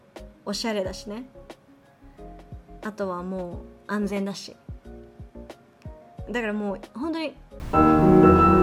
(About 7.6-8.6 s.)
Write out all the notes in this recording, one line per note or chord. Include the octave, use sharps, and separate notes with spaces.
D#2 E6
D#3 F#3
E2 E6
E6
F#3